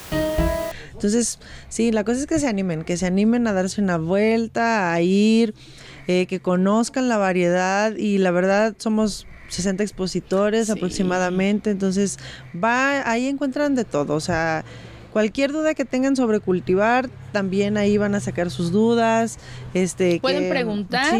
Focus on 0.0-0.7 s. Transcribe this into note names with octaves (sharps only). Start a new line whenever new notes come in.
E3 D#4
E3 E4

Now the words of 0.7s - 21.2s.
Entonces, sí, la cosa es que se animen, que se animen a darse una vuelta, a ir, eh, que conozcan la variedad y la verdad somos 60 expositores Sí. aproximadamente, entonces va ahí encuentran de todo, o sea, cualquier duda que tengan sobre cultivar, también ahí van a sacar sus dudas. Este, Pueden que- preguntar.